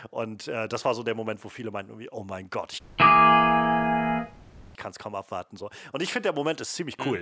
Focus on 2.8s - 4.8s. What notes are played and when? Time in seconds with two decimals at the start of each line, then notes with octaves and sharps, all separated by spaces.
3.00 E3 A#3 G#4 D6 D#6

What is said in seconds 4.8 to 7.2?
kann es kaum abwarten. So. Und ich finde, der Moment ist ziemlich cool.